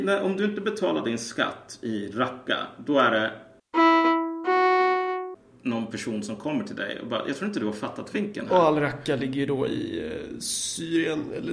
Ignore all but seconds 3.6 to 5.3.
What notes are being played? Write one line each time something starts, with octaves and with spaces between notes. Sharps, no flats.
E4
F#4